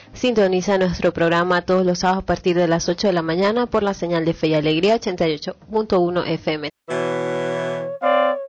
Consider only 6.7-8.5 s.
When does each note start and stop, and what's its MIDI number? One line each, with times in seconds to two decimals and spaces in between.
6.89 7.87 47
6.89 7.87 52
6.89 7.95 73
8.01 8.30 60
8.01 8.41 73
8.01 8.30 74
8.01 8.30 77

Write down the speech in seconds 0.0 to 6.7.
Sintoniza nuestro programa todos los sábados a partir de las 8 de la mañana por la señal de Fe y Alegría 88.1 FM.